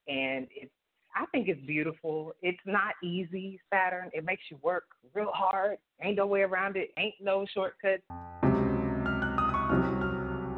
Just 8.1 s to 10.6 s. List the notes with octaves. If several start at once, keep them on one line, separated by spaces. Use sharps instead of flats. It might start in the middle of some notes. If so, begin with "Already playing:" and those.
Already playing: F2
C#2 C3 F#3
F6
F#6
D#6
D#6
C#6
C2 C3 F#3 F6
F6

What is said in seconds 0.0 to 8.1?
And it's I think it's beautiful. It's not easy, Saturn. It makes you work real hard. Ain't no way around it. Ain't no shortcuts.